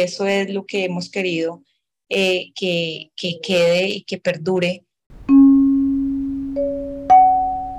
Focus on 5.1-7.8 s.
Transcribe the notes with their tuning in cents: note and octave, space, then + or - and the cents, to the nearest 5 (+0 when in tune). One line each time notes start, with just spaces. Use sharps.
C#4 -25
C#5 +30
F#5 +20